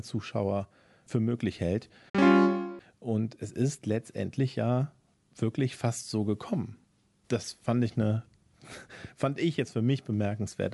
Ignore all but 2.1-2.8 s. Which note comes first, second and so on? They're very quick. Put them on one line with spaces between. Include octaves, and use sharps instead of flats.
G3 C#4 F4